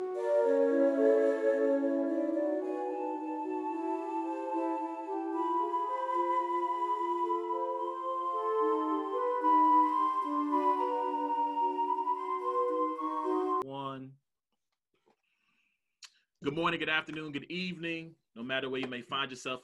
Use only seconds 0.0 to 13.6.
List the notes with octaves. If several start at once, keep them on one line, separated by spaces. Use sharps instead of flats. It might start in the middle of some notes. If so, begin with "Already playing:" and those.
Already playing: F#4
A#4 D5
C#4 C#5
E4
A4
C#4
C#4
E4
D#4 D5
F#4 D5
B4 G#5
D#4 A5
D#4
F#4
E4
G4
C5
E4
E4
G4
F4 B5
G#4
C5
F4
F4
G#4
F4
A4
C5
F4 C6
F4
A4
D#4
G4
B4
D#4 B5
D#4
C6
G4
D4 C6
F#4 B5
B4 A#5
D4
D4
F#4
D#4 B5
A#5
B5
F#4 C6
B4 C6
D#4 C6
D#4 C#6
F#4 C6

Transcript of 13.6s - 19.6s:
one. Good morning, good afternoon, good evening, no matter where you may find yourself